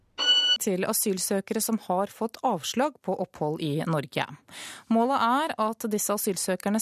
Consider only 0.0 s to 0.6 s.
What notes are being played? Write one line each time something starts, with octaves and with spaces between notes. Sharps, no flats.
F#6